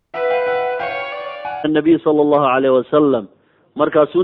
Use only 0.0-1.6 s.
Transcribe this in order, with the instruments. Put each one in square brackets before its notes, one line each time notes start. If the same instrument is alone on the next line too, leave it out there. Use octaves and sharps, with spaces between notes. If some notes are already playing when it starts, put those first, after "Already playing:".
[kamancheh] B4 [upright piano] E5 F#5
[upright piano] F5 G5
E5 F#5
[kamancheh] C#5 [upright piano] F5 G5
[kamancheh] D5
[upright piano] F#5 G#5